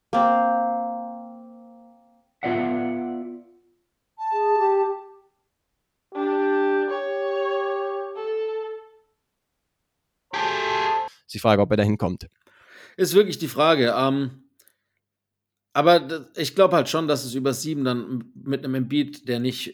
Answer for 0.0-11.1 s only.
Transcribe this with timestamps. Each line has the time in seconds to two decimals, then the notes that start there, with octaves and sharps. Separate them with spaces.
0.13 A#3 C4
2.43 B3 F4 B4 D5 E5 F#5
4.18 A5
4.32 G#4
4.58 G4
6.15 D4 G4
6.90 G4 C#5
8.16 A4
10.34 A3 G4 G#4 C5 A5